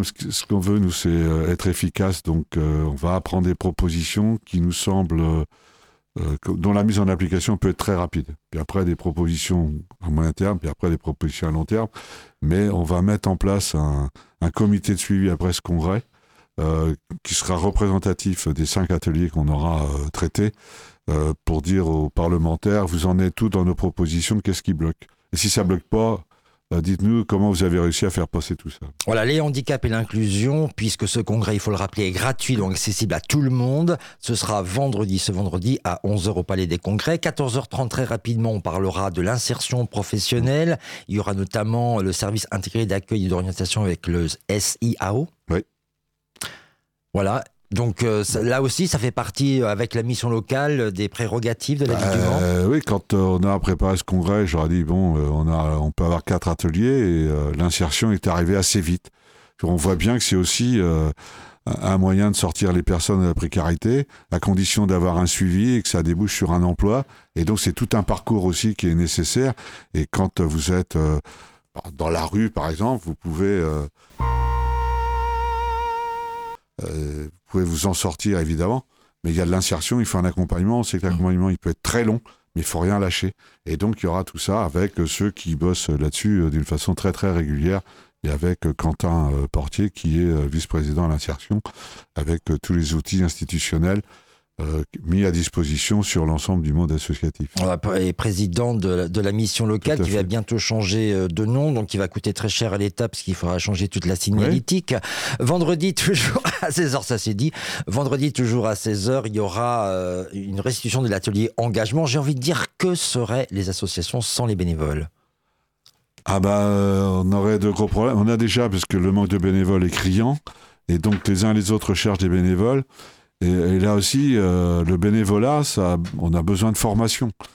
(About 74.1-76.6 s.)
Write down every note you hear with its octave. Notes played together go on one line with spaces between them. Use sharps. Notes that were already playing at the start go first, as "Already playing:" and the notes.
B1 A#4 C6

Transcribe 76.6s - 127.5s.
euh, vous pouvez vous en sortir évidemment. Mais il y a de l'insertion, il faut un accompagnement. On sait que l'accompagnement, il peut être très long, mais il faut rien lâcher. Et donc, il y aura tout ça avec euh, ceux qui bossent là-dessus euh, d'une façon très, très régulière. Et avec euh, Quentin euh, Portier, qui est euh, vice-président à l'insertion, avec euh, tous les outils institutionnels euh, mis à disposition sur l'ensemble du monde associatif. Et président de la, de la mission locale qui va bientôt changer euh, de nom, donc qui va coûter très cher à l'État parce qu'il faudra changer toute la signalétique. Vendredi, toujours à 16h, ça c'est dit. Vendredi, toujours à 16h, il y aura euh, une restitution de l'atelier engagement. J'ai envie de dire que seraient les associations sans les bénévoles? Ah bah, euh, on aurait de gros problèmes. On a déjà, parce que le manque de bénévoles est criant, et donc les uns et les autres cherchent des bénévoles. Et, là aussi, euh, le bénévolat, on a besoin de formation.